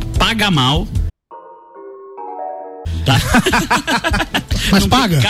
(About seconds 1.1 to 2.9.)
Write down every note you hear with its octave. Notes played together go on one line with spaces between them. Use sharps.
F4 A4 C5 A#5 C6
E4 G4 C5
D4 F#4 A#4 G#5 A#5
F#5 G#5
D5 E5
D5
D4 F4 A#4